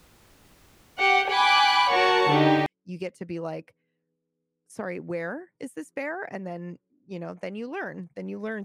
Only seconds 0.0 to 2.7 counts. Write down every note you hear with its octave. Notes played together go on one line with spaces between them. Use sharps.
G4 F#5
G5 G#5 B5 D6 F#6
F#4 A#4 C#5 F#5 A5 C#6
D3 D#4 G4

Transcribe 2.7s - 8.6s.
you get to be like sorry where is this bear and then you know then you learn then you learn